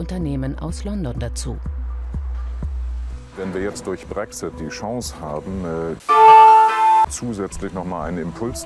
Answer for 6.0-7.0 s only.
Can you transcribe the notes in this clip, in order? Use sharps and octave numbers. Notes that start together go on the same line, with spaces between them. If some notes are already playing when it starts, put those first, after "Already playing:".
A3 F4 A4 D6
D6
F6
A3 F4 A4 G6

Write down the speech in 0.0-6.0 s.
Unternehmen aus London dazu. Wenn wir jetzt durch Brexit die Chance haben, äh,